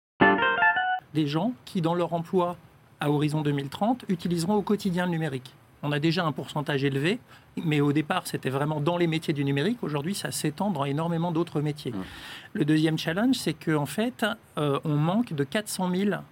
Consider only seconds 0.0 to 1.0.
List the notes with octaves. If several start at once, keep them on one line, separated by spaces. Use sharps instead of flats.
G3 D4 F4 A4 D5
A#4 C5
F5 A5
F#5